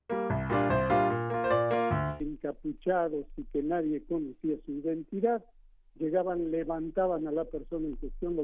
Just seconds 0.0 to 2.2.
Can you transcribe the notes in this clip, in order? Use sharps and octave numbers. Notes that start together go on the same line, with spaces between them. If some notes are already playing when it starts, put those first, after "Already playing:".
G3 A#3
C2
A#2 G3 D4 F4
C2 C5
A#2 G3 D4 F4
A#2
A#3 F4
C5
A#2 D5
A#3 F4
D2